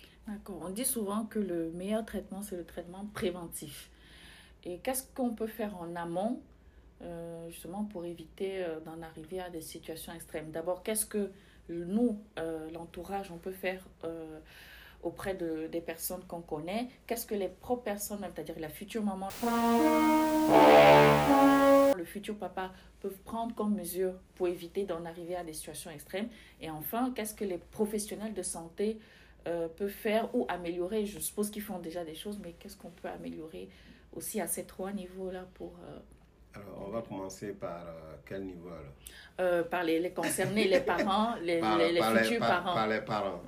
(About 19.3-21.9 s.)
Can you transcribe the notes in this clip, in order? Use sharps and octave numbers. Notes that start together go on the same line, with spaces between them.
A#3
D#4
D2
C#4